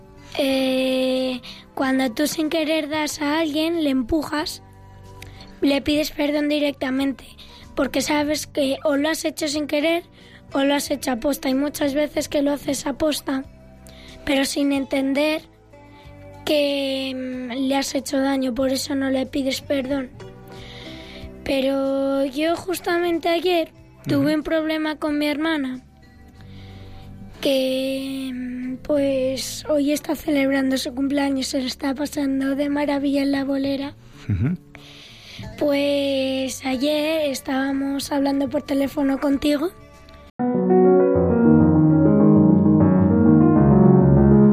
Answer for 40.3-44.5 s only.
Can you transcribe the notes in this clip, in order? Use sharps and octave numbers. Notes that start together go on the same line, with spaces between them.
B3
F#3
F#4
C#4
B4
F2
A#3
D#3
F2
D#3
C#4
G#3
D#3
F#2
G#3
D#3
F#2
G#2
A#3
D#3
F4
C#2
F#3
C#3
C#2
C#2
G#3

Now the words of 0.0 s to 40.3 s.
eh, cuando tú sin querer das a alguien, le empujas, le pides perdón directamente, porque sabes que o lo has hecho sin querer o lo has hecho aposta. y muchas veces que lo haces aposta, pero sin entender que mm, le has hecho daño, por eso no le pides perdón. Pero yo justamente ayer tuve un problema con mi hermana que pues hoy está celebrando su cumpleaños, se lo está pasando de maravilla en la bolera. Pues ayer estábamos hablando por teléfono contigo